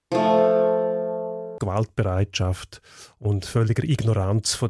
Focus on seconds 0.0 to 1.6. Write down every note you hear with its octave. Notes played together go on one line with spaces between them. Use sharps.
F3 A3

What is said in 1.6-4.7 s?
Gewaltbereitschaft und völliger Ignoranz von